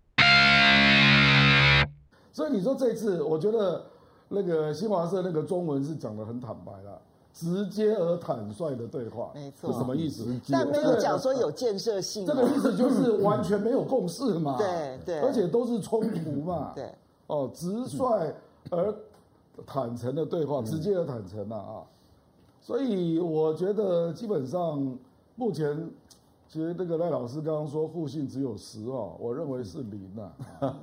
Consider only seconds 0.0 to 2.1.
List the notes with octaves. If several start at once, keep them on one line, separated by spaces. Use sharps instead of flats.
C#2 F5